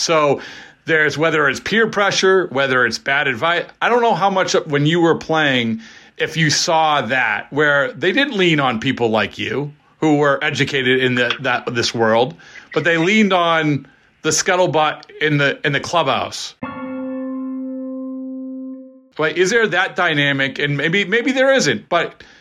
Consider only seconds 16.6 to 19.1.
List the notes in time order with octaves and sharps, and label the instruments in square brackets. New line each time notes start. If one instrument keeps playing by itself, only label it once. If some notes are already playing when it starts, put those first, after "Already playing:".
[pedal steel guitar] C4 A5 C#6 F6